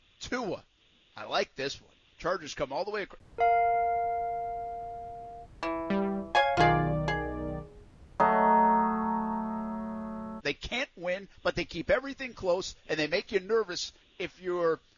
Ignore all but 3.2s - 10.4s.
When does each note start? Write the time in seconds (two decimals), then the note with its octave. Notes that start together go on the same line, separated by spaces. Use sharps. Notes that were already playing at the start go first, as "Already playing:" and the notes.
3.38 A#4 F5
5.63 E3
5.90 G3
6.35 C#5 F5 G#5 G#6
6.57 B1 D#3 F4 G#4 D5
7.08 G#4
8.20 F#3 A3 D#5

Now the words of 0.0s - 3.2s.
Tua. I like this one. Chargers come all the way across.